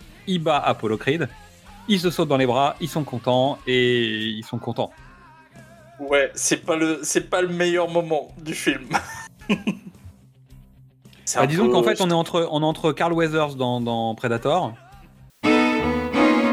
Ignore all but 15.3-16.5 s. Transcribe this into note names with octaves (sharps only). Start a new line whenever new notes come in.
B3 D#4 A4
D#2 B3
A#3 B3 C#4 D#4 F4